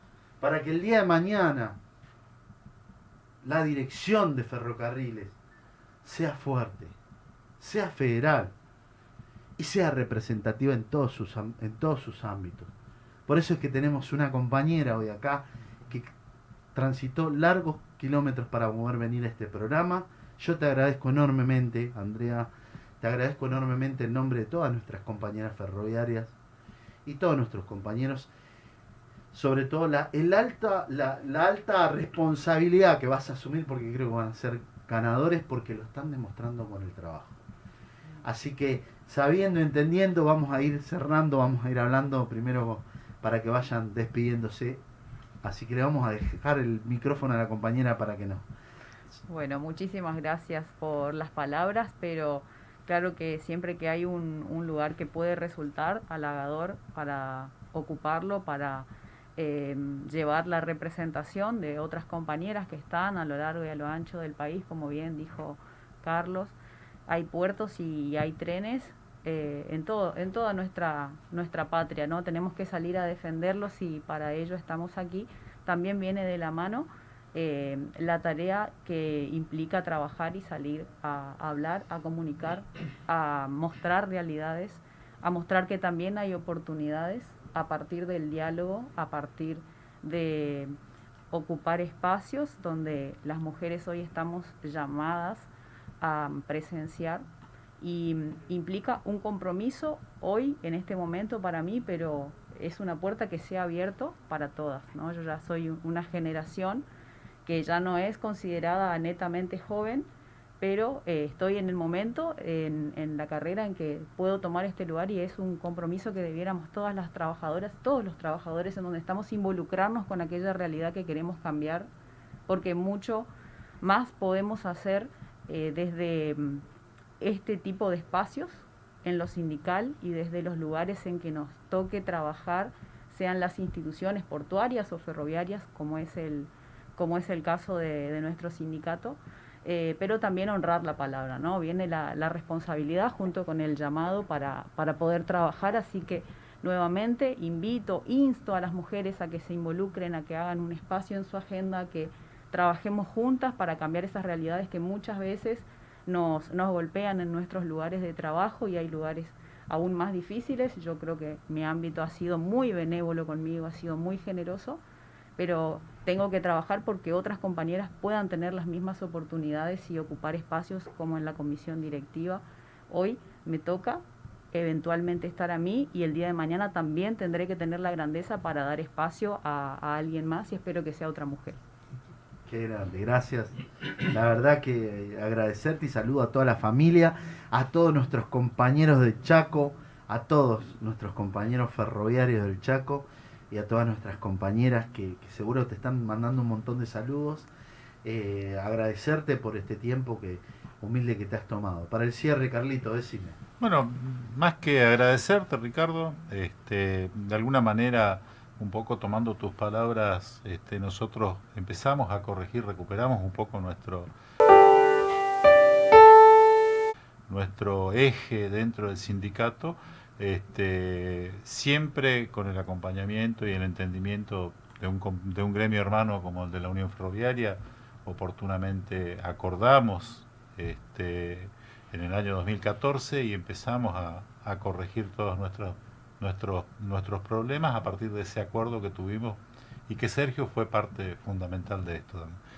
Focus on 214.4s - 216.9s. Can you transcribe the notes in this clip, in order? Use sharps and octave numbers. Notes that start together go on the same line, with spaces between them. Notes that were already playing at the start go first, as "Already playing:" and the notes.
Already playing: A4 B4 D5
G4
D5
A4